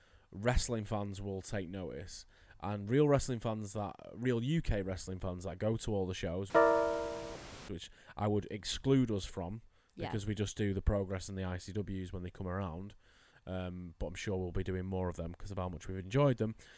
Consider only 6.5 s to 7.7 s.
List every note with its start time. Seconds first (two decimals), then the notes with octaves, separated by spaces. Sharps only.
6.55 E4 A#4 D5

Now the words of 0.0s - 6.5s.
wrestling fans will take notice. And real wrestling fans that real UK wrestling fans that go to all the shows,